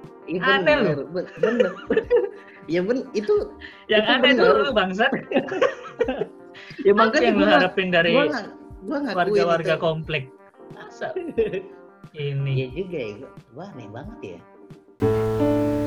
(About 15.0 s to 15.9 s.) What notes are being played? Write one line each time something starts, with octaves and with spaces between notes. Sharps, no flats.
A2
D4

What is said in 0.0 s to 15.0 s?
Iya Aneh bener, be- bener. Ya ben itu yang Itu aneh bener. tuh lu bangsat ya makanya yang harapin dari gua, gua warga-warga itu. komplek masa ini Iya juga ya, gua aneh banget ya.